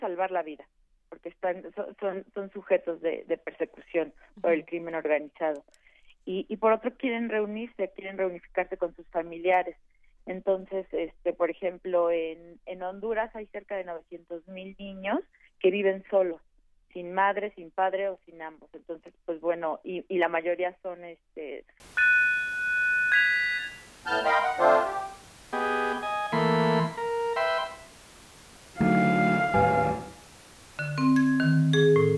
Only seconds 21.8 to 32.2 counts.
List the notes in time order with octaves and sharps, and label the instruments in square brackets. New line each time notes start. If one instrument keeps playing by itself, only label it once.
[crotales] F#6 A6 D#7
G#6 B6 F7
[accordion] A2 B3 A5 F6 G6
A#4 D#5 F5 G5 B5 C6
F#5
D3 A3 C4 D4 F4 C5
G4
[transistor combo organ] B3 G4 G#4 D#5
D#5 G#5
E3 A3 A#3 B5 C6
A#4
B4 E5 G5 C6
[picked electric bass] D3 F#3 [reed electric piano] A3 D#4 [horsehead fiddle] F5
[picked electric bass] D#2 A2 G3 [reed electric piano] B4 G#5
[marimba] D3
C4
G#6
D#3
G#4
A2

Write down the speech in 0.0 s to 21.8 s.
salvar la vida, porque están son, son sujetos de, de persecución por el crimen organizado. Y, y por otro quieren reunirse, quieren reunificarse con sus familiares. Entonces, este, por ejemplo, en, en Honduras hay cerca de 900 mil niños que viven solos sin madre, sin padre o sin ambos. Entonces, pues bueno, y, y la mayoría son este